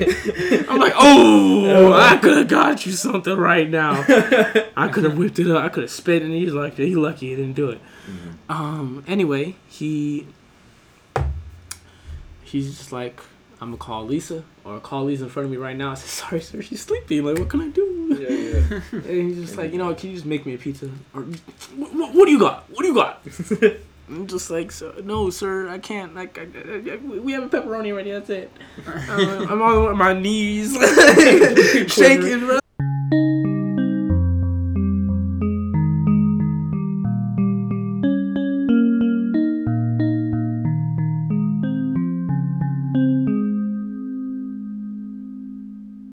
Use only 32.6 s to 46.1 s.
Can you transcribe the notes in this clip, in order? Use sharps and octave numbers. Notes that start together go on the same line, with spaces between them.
C#3
D#4
G3
C4
F2
F2
G3
F2
G#3
D#3
G#3
D#3
G3
A#2
G3
G3
C#4
C#4
A#3
A#3
D#4
A#2
D#4
A#2
D#3
D#3
G#3
C4
F3
C#3
C#3
C4
G#3